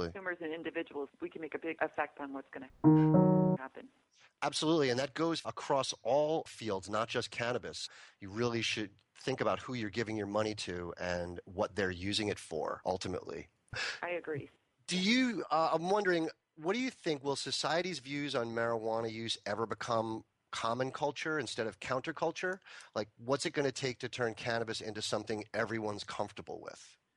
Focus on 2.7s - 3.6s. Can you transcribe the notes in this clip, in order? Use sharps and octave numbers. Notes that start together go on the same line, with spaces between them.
D#3
F#3